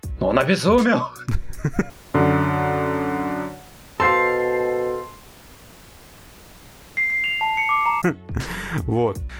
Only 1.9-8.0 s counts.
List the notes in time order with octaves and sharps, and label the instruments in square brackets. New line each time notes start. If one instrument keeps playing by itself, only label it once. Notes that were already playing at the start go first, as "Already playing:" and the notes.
[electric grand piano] F#2 D3
[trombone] B2 [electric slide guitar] A4 C5 F5 [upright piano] C6
[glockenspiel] C7
C7
F7
A5
C#7
D6
A#5